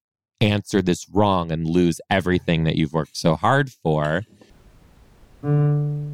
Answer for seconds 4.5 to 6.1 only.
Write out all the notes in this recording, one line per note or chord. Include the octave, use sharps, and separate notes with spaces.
D3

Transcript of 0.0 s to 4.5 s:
answer this wrong and lose everything that you've worked so hard for.